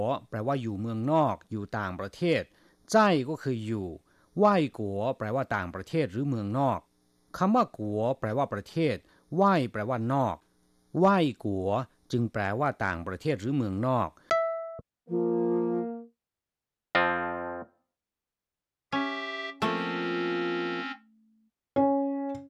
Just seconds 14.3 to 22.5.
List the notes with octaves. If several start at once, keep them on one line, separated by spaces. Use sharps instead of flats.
E5
F3 A#3
F2 F3 C4
C#4 G4 E5
F3 A3 A#3 C4 C#4 F4
C#4